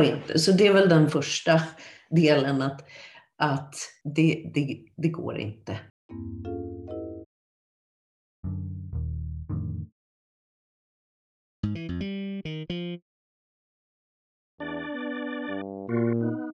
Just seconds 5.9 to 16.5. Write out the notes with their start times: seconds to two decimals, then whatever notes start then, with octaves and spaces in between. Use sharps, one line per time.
6.09 E2 G2 A#3 C4 E4
6.45 C#4 F4 G#4 A4 F5
6.87 E4 G4 A4 B4 D#5 F#5
8.44 F#2 D3
8.93 D#1 D#2
9.49 F2 A2 D3 D#3
11.63 G#2
11.75 E3
11.89 F2
12.01 G3
12.45 D#3
12.70 F3
14.60 E2 D4 D5
14.93 B3
15.48 G2
15.89 A#2 A#3 F4 F#4
16.21 B3 D#4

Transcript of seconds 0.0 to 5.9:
inte. Så det är väl den första delen, att, att det, det, det går inte